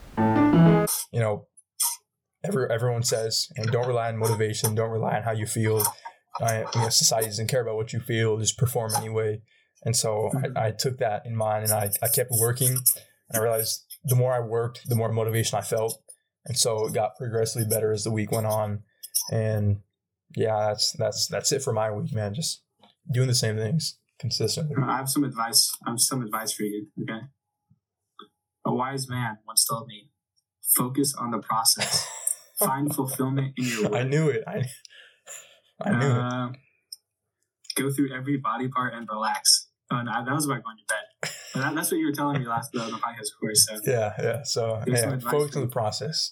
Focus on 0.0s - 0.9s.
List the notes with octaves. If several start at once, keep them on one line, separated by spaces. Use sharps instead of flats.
A2
D4
E3
G#3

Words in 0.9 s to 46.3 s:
you know, every, everyone says, and don't rely on motivation, don't rely on how you feel. I, you know, society doesn't care about what you feel, just perform anyway. And so I, I took that in mind and I, I kept working. And I realized the more I worked, the more motivation I felt. And so it got progressively better as the week went on. And yeah, that's that's that's it for my week, man. Just doing the same things consistently. I have some advice. I have some advice for you. Okay. A wise man once told me, focus on the process. Find fulfillment in your I knew it. I I knew it. Uh, go through every body part and relax. Oh, no, that was about going to bed. But that, that's what you were telling me last the, the podcast, of course. So, Yeah, yeah. So yeah, focus on the process.